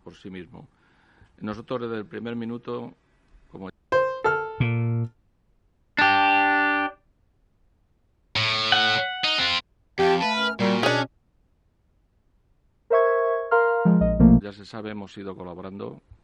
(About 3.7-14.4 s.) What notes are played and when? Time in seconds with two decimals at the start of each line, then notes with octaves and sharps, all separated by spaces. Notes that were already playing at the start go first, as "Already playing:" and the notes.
3.92 C5
4.24 A4 F6
4.60 A#2
5.99 D4 G4
8.36 A2
8.72 F#5
9.24 D#4
9.39 C4 F4
9.99 F2 G4 F5 A5
10.22 A3 B4
10.37 F#2 F6
10.60 A#2 G3 F#4 A#4
10.83 B2 C#4 D4 G#4
12.90 A#4 C5 E5 C#6 G#6
13.51 A#4 F5 A#5 C6 F6
13.85 F3 G#3
14.01 A#1 D#5
14.19 A#1 B2 F3 A3 A#3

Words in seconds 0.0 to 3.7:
por sí mismo. Nosotros desde el primer minuto, como